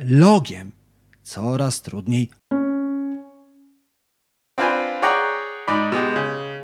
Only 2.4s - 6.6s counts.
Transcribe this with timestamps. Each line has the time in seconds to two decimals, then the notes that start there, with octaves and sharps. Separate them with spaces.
2.51 C#4
4.58 C4 D4 F4 B4 C5 G#5
5.02 G#4 C#5 D5 F#5 G5 A#5
5.67 G#2 D#4 D5 B5
5.92 B2 G#3 G4
6.16 C#3